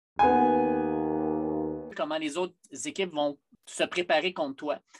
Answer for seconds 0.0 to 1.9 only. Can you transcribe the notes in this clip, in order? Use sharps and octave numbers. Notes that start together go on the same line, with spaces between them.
D#2 B3 G#5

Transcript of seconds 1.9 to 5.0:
comment les autres équipes vont se préparer contre toi.